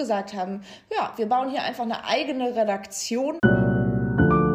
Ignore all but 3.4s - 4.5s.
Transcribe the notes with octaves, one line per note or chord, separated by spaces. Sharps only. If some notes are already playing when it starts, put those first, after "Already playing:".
C2 A#2 F#3 F#6
D2 D3 F3 F#6
D6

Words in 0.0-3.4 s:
gesagt haben, ja, wir bauen hier einfach eine eigene Redaktion